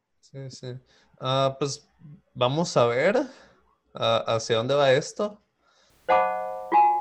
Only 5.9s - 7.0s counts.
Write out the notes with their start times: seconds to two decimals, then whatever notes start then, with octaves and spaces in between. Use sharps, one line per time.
6.09 C5 D#5 F#5 A5 B5 D6
6.72 F4 F#4 G#5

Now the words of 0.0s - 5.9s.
Sí, sí. Ah, pues vamos a ver ah, hacia dónde va esto.